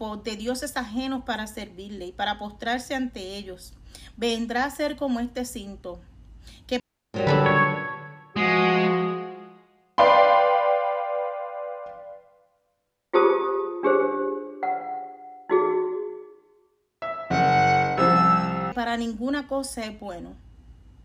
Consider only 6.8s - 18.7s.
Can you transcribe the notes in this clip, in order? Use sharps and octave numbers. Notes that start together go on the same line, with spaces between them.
A#2 F#3 G3
D3 D4 A4 B4
C#5
F3 G#3 F#4 D#6
B4 D5 F5 G5 B5 C6
F4 G4 G#4 C5 A5 D#6
D4 G4 G#4 C5
F#5
D#4 F#4 G#4
E5
F#1 F#5
C2 F3 E6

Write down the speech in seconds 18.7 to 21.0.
para ninguna cosa es bueno